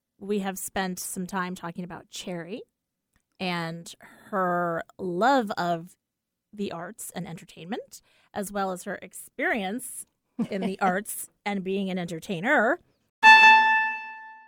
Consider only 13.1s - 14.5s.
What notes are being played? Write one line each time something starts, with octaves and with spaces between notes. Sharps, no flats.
A5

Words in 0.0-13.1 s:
we have spent some time talking about Cherry and her love of the arts and entertainment, as well as her experience in the arts and being an entertainer.